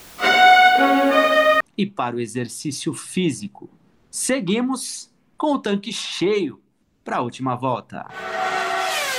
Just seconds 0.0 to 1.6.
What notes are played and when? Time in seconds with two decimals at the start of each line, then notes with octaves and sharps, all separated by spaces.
0.21 F#5
0.77 C#4
1.09 D#5